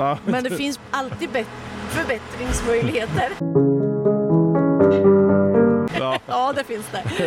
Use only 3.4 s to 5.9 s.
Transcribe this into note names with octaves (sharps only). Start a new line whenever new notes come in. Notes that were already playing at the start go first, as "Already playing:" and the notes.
Already playing: E3 C#4
C#3
G#3
G#3
E3
C#4
G2
G3
G2
A#3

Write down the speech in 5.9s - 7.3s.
Ja. ja, det finns det.